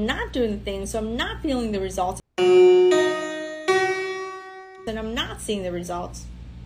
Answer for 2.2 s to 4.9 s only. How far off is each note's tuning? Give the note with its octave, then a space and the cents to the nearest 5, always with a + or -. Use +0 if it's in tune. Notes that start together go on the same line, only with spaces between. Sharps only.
F#3 -30
D#4 +0
F#4 +40